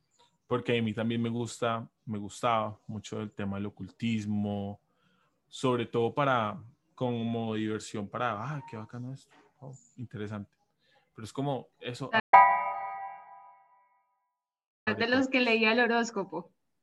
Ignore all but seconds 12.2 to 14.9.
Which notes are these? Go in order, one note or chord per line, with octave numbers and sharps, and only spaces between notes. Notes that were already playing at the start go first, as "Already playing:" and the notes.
D5 F5 G5 G#5 B5 D#6